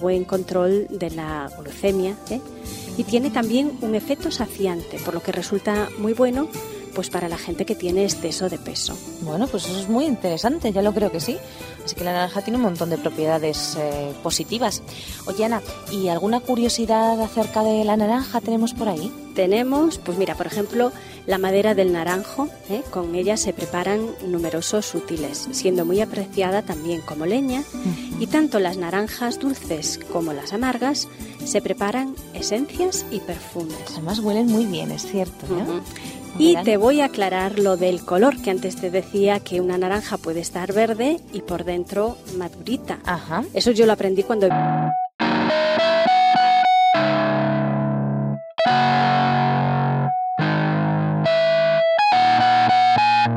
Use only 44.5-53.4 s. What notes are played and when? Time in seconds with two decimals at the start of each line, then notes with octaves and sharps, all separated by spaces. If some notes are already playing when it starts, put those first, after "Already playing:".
Already playing: D#3 A#3 C#4 E4 F#5
45.21 F#3 A#3 D#4
45.50 D#5
45.79 E5
46.07 F#5
46.36 F#5
46.65 F#5
46.94 C#3 G#3 D#4 E5
48.59 E5
48.66 C#3 F#3 A#3 F#5
50.39 D#3 G#3 D#4
51.26 E5
51.99 G#5
52.12 A#2 A#3 D#4 F#5
52.40 F#5
52.69 F#5
52.98 G#5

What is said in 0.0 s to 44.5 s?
buen control de la glucemia. ¿eh? Y tiene también un efecto saciante, por lo que resulta muy bueno pues para la gente que tiene exceso de peso. Bueno, pues eso es muy interesante, ya lo creo que sí. Así que la naranja tiene un montón de propiedades eh, positivas. Oye, Ana, ¿y alguna curiosidad acerca de la naranja tenemos por ahí? Tenemos, pues mira, por ejemplo, la madera del naranjo, ¿eh? con ella se preparan numerosos útiles, siendo muy apreciada también como leña, y tanto las naranjas dulces como las amargas se preparan esencias y perfumes. Además huelen muy bien, es cierto. ¿no? Ujú. Y te voy a aclarar lo del color, que antes te decía que una naranja puede estar verde y por dentro madurita. Ajá. Eso yo lo aprendí cuando